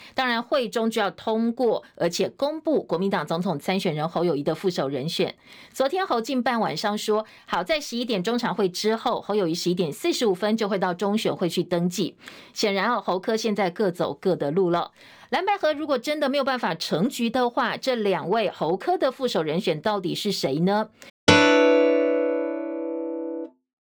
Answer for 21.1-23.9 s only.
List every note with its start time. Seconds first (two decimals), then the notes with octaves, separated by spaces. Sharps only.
21.28 D4 E4 B4 C#5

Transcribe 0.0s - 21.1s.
当然会中就要通过，而且公布国民党总统参选人侯友谊的副手人选。昨天侯进办晚上说，好在十一点中常会之后，侯友谊十一点四十五分就会到中选。会去登记，显然啊，侯科现在各走各的路了。蓝白合如果真的没有办法成局的话，这两位侯科的副手人选到底是谁呢？